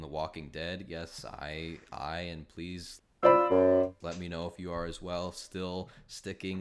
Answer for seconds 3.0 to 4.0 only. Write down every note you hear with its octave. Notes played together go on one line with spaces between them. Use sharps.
F4 C5 D5 B5 E6
F#2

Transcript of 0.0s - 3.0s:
The Walking Dead. Yes, I, I, and please